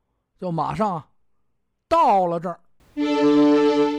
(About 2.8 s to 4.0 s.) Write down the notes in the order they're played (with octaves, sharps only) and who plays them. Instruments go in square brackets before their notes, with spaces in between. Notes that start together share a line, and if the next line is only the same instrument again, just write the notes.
[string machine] D4 A4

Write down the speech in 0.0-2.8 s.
就马上啊，到了这儿